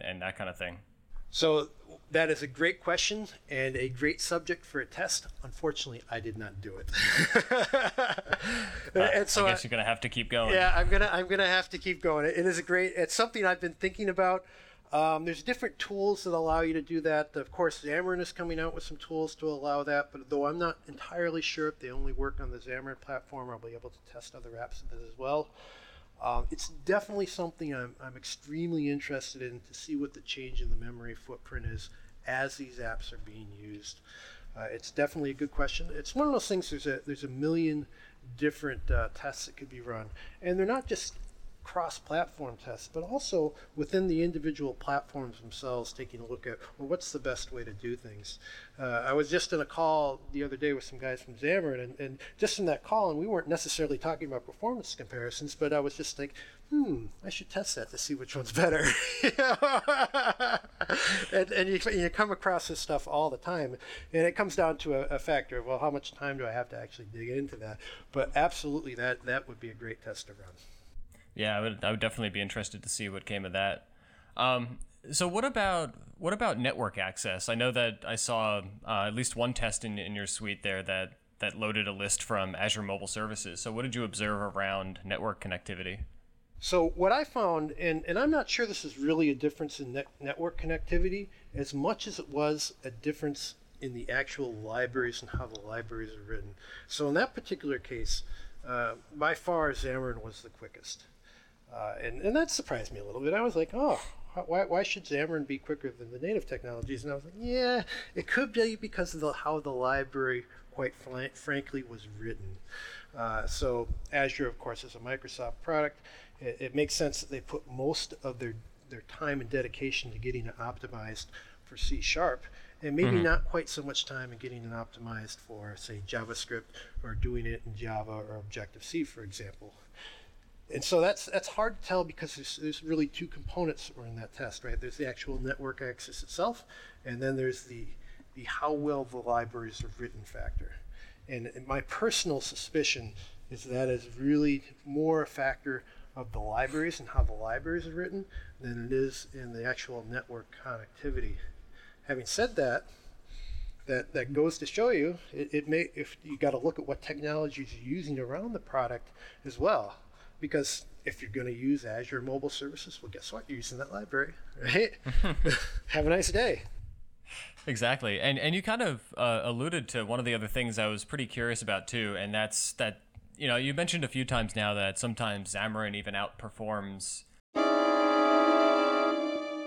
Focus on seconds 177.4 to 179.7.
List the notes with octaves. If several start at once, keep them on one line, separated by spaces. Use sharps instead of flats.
C4 C#4 D#4 E4 G#4 D5